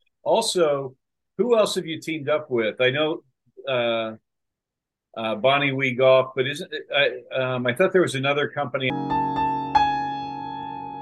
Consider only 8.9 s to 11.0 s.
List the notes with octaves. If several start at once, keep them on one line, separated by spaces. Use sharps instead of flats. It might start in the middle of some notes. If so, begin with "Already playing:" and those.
Already playing: C#3 F#3 A#3 D#4 G#5
A5
A5
G#5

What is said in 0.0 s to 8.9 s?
also who else have you teamed up with? I know uh, uh, Bonnie Wee Golf, but isn't it, I, um, I thought there was another company